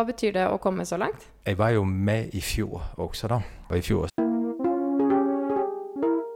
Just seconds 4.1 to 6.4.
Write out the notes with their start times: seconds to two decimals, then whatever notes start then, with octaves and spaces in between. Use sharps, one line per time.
4.18 A#3 E4
4.59 C4
4.64 C#4 F4
5.00 G#4
5.10 G4
5.50 G#4
5.56 G4
5.96 C#4
6.03 E4 A#4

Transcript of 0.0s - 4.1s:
betyr det å komme så langt? Jeg var jo med i fjor også, da. Og i fjor